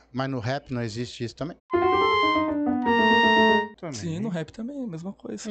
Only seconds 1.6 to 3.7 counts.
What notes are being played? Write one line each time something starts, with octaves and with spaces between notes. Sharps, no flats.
F4 C6
F#4
G4
A4
G#4
D#4
D#4
D4
B3
A#3 A#5
A3
A#3
A3
A3
G#3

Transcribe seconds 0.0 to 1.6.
Mas no rap não existe isso também?